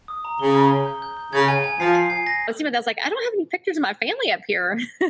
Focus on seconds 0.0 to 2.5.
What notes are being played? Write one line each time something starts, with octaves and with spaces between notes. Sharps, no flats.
D#6
A#5
C#3 G7
G6
G7
G6
G6
G6
C#3 G#6
G#5
G#5
F3 C7
C7
G#5
A#6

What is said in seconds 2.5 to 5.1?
It seemed like I was like, I don't have any pictures of my family up here.